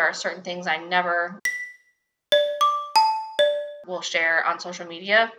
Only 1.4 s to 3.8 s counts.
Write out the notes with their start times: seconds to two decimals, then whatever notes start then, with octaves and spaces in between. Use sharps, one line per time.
1.45 B6
2.32 D5
2.61 D6
2.96 A5
3.39 D5